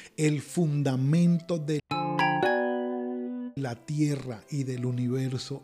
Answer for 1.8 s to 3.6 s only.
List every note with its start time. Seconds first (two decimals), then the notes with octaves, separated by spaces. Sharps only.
1.91 D3 F3 G#5 E6
2.19 G5 A#5 B5 G#6
2.43 B3 F#4 D5 G#5 G#6